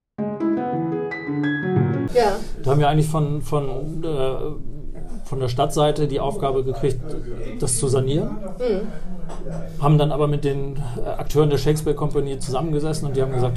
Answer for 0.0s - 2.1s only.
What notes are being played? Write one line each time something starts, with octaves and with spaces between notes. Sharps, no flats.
G#3
E4
B3
E3
G#4
B6
D3
G#6
F#3
A#2
C#4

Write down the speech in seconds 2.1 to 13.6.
Ja. Da haben wir eigentlich von, von, äh, von der Stadtseite die Aufgabe gekriegt, das zu sanieren. Mhm. Haben dann aber mit den äh, Akteuren der Shakespeare Company zusammengesessen und die haben gesagt,